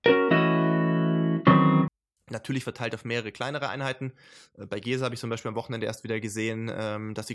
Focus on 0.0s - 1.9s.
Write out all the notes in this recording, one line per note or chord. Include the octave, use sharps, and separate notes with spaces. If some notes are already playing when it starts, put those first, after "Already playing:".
C#4 F#4 A#4
E3 A3 C#4 E4 F#4 D#5
D#3 E3 F#3 C4 C#4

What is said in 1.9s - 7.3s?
Natürlich verteilt auf mehrere kleinere Einheiten. Äh, bei Gesa habe ich zum Beispiel am Wochenende erst wieder gesehen, ähm, dass sie,